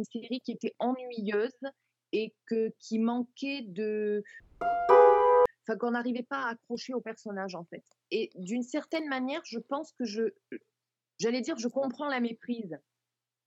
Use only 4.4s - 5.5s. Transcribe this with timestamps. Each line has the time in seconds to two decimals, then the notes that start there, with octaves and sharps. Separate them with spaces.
4.61 F5
4.89 G4 G#4 B4 B5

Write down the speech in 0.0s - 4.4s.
série qui était ennuyeuse et que qui manquait de